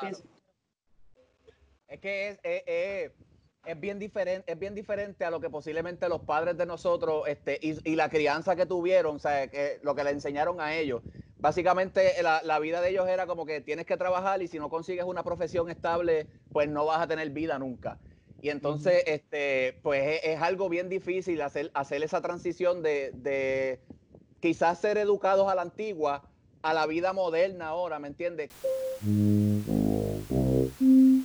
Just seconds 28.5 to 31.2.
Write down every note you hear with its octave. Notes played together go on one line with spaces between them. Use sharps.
C5
G#2
G#1
C2
C4